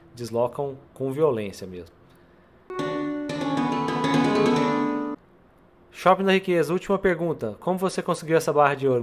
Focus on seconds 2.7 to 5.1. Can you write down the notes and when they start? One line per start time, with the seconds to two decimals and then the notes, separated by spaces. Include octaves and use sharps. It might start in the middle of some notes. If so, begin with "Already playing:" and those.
Already playing: F#4
2.79 D4
3.29 D4
3.41 C#4
3.57 B3
3.72 A3
3.88 B3
4.04 C#4
4.14 B3
4.24 G#3
4.35 A3
4.46 B3
4.56 D4